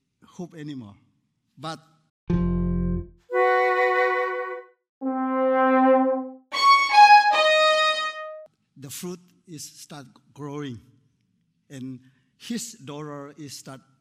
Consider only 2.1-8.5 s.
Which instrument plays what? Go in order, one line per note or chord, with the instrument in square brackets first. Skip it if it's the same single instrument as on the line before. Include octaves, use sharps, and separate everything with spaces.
[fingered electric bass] F1 F3
[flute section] F#4 B4
[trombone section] C4
[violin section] C#6
G#5
D#5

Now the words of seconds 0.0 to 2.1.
hope anymore. But